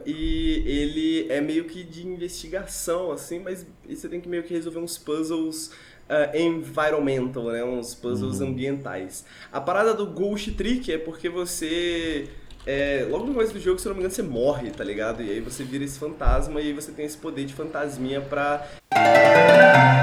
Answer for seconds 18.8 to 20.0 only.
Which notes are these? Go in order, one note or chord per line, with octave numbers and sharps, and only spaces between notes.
G5
A2 F5
D5
A2 E5
D5
F3 B4
D5
B3
G5
C3 F5